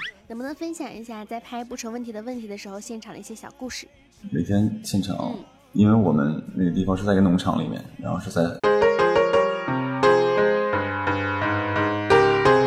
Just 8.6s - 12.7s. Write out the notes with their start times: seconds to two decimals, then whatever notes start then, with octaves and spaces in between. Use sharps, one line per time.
8.64 G#3 G#4 C5
8.81 A#4 C#5
8.98 F3 G#4 C5
9.16 A#4 C#5
9.33 G3 A#4 C#5
9.68 C3
10.03 F3 G#4 C5
10.37 G#3
10.73 G2
11.07 G2
11.41 G#2
11.76 G#2
12.10 C#2 G4 A#4
12.45 C3 G#4 C5